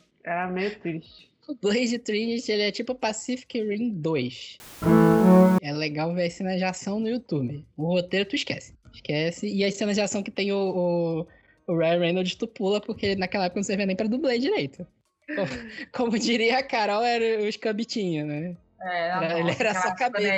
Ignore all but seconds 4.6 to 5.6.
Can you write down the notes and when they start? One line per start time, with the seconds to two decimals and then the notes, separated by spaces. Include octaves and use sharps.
4.84 E3 A3
5.23 F#3